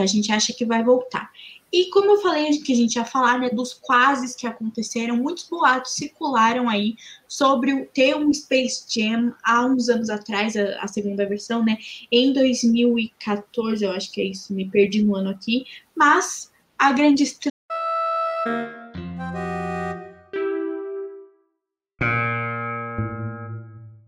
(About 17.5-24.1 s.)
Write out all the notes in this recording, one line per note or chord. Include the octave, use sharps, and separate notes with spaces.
E5
A#3
F2 F3
C4 G5
F#4 G4 D#5
E4 G4
A#2
A2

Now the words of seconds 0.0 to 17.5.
A gente acha que vai voltar. E como eu falei que a gente ia falar, né, dos quases que aconteceram, muitos boatos circularam aí sobre ter um Space Jam há uns anos atrás, a, a, segunda versão, né, em 2014, eu acho que é isso, me perdi no ano aqui, mas a grande